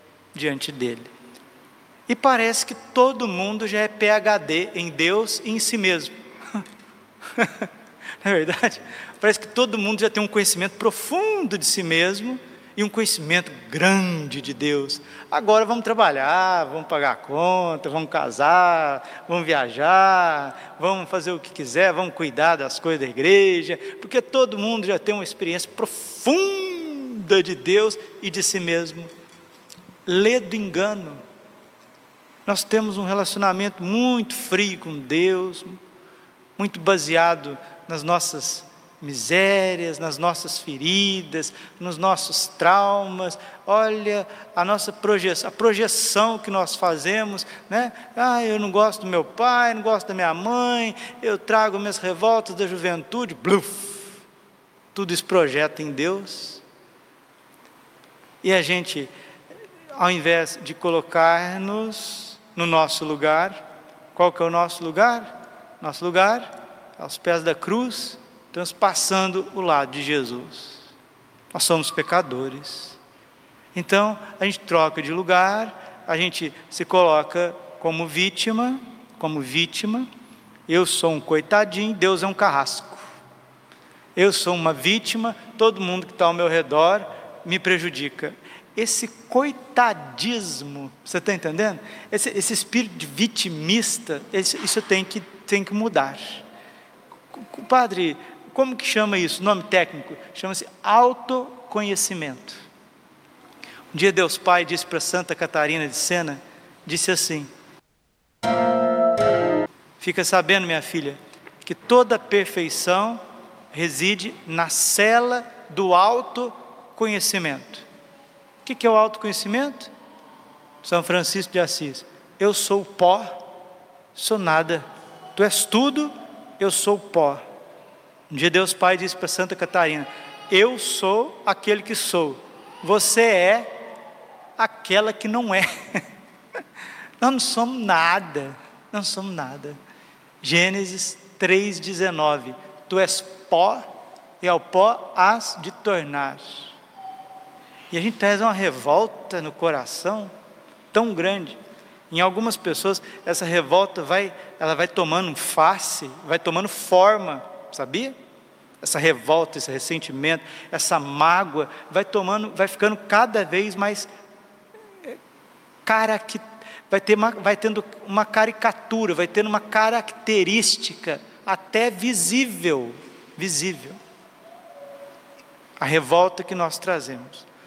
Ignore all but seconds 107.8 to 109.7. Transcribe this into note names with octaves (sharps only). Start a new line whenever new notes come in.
F3 A#3 F4 E5
F3 G#3
D#4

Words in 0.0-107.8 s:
diante dele. E parece que todo mundo já é PhD em Deus e em si mesmo. Não é verdade? Parece que todo mundo já tem um conhecimento profundo de si mesmo e um conhecimento grande de Deus. Agora vamos trabalhar, vamos pagar a conta, vamos casar, vamos viajar, vamos fazer o que quiser, vamos cuidar das coisas da igreja, porque todo mundo já tem uma experiência profunda de Deus e de si mesmo. Lê do engano. Nós temos um relacionamento muito frio com Deus, muito baseado nas nossas misérias, nas nossas feridas, nos nossos traumas. Olha a nossa projeção, a projeção que nós fazemos, né? Ah, eu não gosto do meu pai, não gosto da minha mãe, eu trago minhas revoltas da juventude, bluf. Tudo isso projeta em Deus. E a gente, ao invés de colocar-nos no nosso lugar, qual que é o nosso lugar? Nosso lugar aos pés da cruz, Estamos passando o lado de Jesus. Nós somos pecadores. Então, a gente troca de lugar, a gente se coloca como vítima, como vítima. Eu sou um coitadinho, Deus é um carrasco. Eu sou uma vítima, todo mundo que está ao meu redor me prejudica. esse coitadismo, você está entendendo? Esse, esse, espírito de vitimista, esse, isso tem que, tem que mudar. Padre, como que chama isso? Nome técnico? Chama-se autoconhecimento. Um dia Deus Pai disse para Santa Catarina de Sena, disse assim: